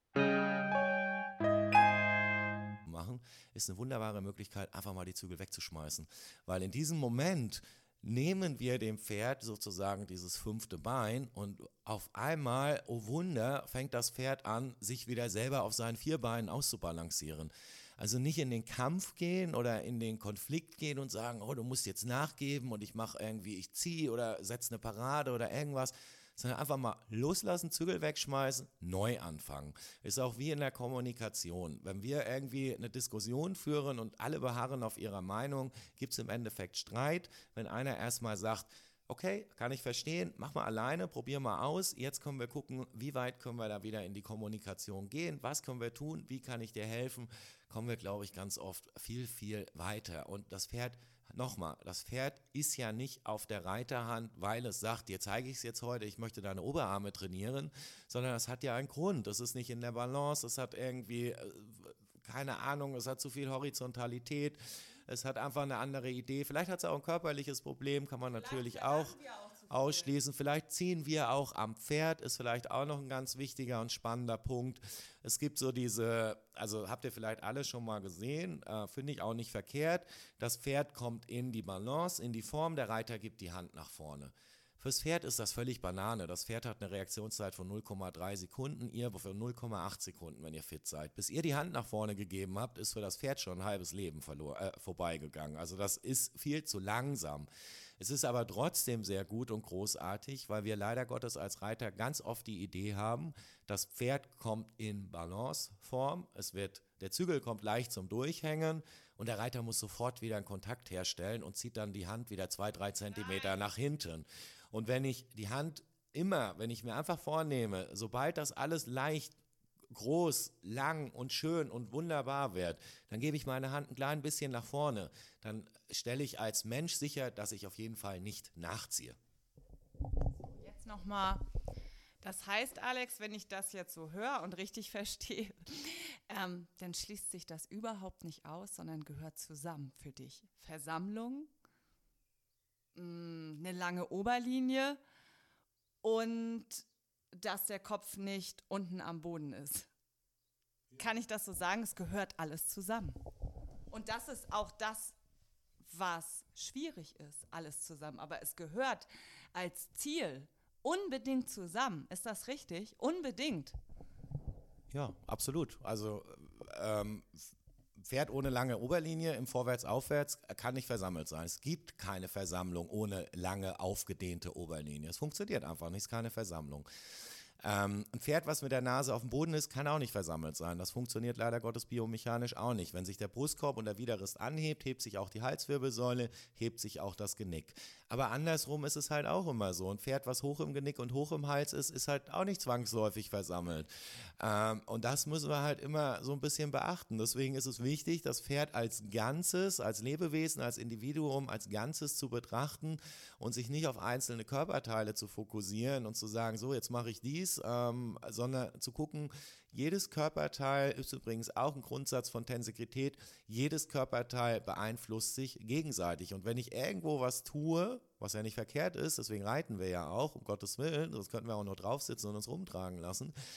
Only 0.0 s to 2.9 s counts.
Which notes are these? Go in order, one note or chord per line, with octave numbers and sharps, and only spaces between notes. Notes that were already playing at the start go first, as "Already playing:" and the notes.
C#3 G3 D#5 G5
C#5 G#5
G#2 E4 D#5
C5 G#5 D#7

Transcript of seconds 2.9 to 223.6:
machen, ist eine wunderbare Möglichkeit, einfach mal die Zügel wegzuschmeißen. Weil in diesem Moment nehmen wir dem Pferd sozusagen dieses fünfte Bein und auf einmal, oh Wunder, fängt das Pferd an, sich wieder selber auf seinen vier Beinen auszubalancieren. Also nicht in den Kampf gehen oder in den Konflikt gehen und sagen, oh, du musst jetzt nachgeben und ich mache irgendwie, ich ziehe oder setze eine Parade oder irgendwas, sondern einfach mal loslassen, Zügel wegschmeißen, neu anfangen. Ist auch wie in der Kommunikation. Wenn wir irgendwie eine Diskussion führen und alle beharren auf ihrer Meinung, gibt es im Endeffekt Streit. Wenn einer erstmal sagt, okay, kann ich verstehen, mach mal alleine, probier mal aus. Jetzt können wir gucken, wie weit können wir da wieder in die Kommunikation gehen, was können wir tun, wie kann ich dir helfen, kommen wir, glaube ich, ganz oft viel, viel weiter. Und das Pferd Nochmal, das Pferd ist ja nicht auf der Reiterhand, weil es sagt, dir zeige ich es jetzt heute, ich möchte deine Oberarme trainieren, sondern es hat ja einen Grund. Es ist nicht in der Balance, es hat irgendwie, äh, keine Ahnung, es hat zu viel Horizontalität, es hat einfach eine andere Idee. Vielleicht hat es auch ein körperliches Problem, kann man natürlich auch, auch ausschließen. Vielleicht ziehen wir auch am Pferd, ist vielleicht auch noch ein ganz wichtiger und spannender Punkt. Es gibt so diese, also habt ihr vielleicht alle schon mal gesehen, äh, finde ich auch nicht verkehrt. Das Pferd kommt in die Balance, in die Form, der Reiter gibt die Hand nach vorne. Fürs Pferd ist das völlig Banane. Das Pferd hat eine Reaktionszeit von 0,3 Sekunden, ihr für 0,8 Sekunden, wenn ihr fit seid. Bis ihr die Hand nach vorne gegeben habt, ist für das Pferd schon ein halbes Leben äh, vorbeigegangen. Also das ist viel zu langsam. Es ist aber trotzdem sehr gut und großartig, weil wir leider Gottes als Reiter ganz oft die Idee haben, das Pferd kommt in Balanceform, es wird der Zügel kommt leicht zum Durchhängen und der Reiter muss sofort wieder einen Kontakt herstellen und zieht dann die Hand wieder zwei, drei Zentimeter nach hinten. Und wenn ich die Hand immer, wenn ich mir einfach vornehme, sobald das alles leicht groß, lang und schön und wunderbar wird, dann gebe ich meine Hand ein klein bisschen nach vorne. Dann stelle ich als Mensch sicher, dass ich auf jeden Fall nicht nachziehe. Jetzt nochmal. Das heißt, Alex, wenn ich das jetzt so höre und richtig verstehe, ähm, dann schließt sich das überhaupt nicht aus, sondern gehört zusammen für dich. Versammlung, mm, eine lange Oberlinie und dass der Kopf nicht unten am Boden ist. Kann ich das so sagen? Es gehört alles zusammen. Und das ist auch das, was schwierig ist, alles zusammen. Aber es gehört als Ziel unbedingt zusammen. Ist das richtig? Unbedingt. Ja, absolut. Also ähm, Pferd ohne lange Oberlinie im Vorwärts-Aufwärts kann nicht versammelt sein. Es gibt keine Versammlung ohne lange aufgedehnte Oberlinie. Es funktioniert einfach nicht, es ist keine Versammlung. Ähm, ein Pferd, was mit der Nase auf dem Boden ist, kann auch nicht versammelt sein. Das funktioniert leider Gottes biomechanisch auch nicht. Wenn sich der Brustkorb und der Widerrist anhebt, hebt sich auch die Halswirbelsäule, hebt sich auch das Genick. Aber andersrum ist es halt auch immer so. Ein Pferd, was hoch im Genick und hoch im Hals ist, ist halt auch nicht zwangsläufig versammelt. Ähm, und das müssen wir halt immer so ein bisschen beachten. Deswegen ist es wichtig, das Pferd als Ganzes, als Lebewesen, als Individuum, als Ganzes zu betrachten und sich nicht auf einzelne Körperteile zu fokussieren und zu sagen, so, jetzt mache ich dies Dies, ähm, sondern zu gucken, jedes Körperteil ist übrigens auch ein Grundsatz von Tensegrität, jedes Körperteil beeinflusst sich gegenseitig. Und wenn ich irgendwo was tue, was ja nicht verkehrt ist, deswegen reiten wir ja auch, um Gottes Willen, sonst könnten wir auch nur draufsitzen und uns rumtragen lassen.